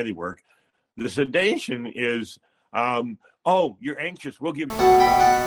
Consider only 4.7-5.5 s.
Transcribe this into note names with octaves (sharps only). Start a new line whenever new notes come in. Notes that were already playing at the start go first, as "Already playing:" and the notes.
Already playing: A3
B2 F#5 A5
G5 B5
B2
F#5 A5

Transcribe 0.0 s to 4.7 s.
they work. The sedation is, um, oh, you're anxious. We'll give